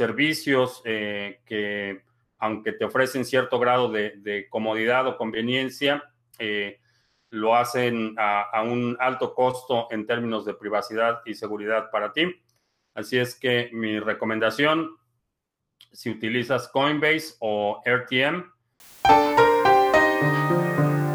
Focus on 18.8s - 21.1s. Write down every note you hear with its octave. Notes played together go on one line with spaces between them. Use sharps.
G5
D4 A4 A5
A#4 C5 A#5
G4 C5 G5
D#4 G4 D#5
D3
F3
D3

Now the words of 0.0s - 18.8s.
servicios eh, que, aunque te ofrecen cierto grado de, comodidad o conveniencia, eh, lo hacen a, un alto costo en términos de privacidad y seguridad para ti. Así es que mi recomendación, si utilizas Coinbase o RTM,